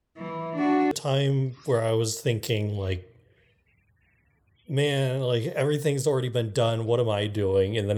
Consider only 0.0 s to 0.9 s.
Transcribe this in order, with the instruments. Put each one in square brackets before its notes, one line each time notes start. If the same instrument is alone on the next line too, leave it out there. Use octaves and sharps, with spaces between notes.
[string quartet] E3
D4 F#4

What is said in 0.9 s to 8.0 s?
time where I was thinking like man, like everything's already been done. What am I doing? And then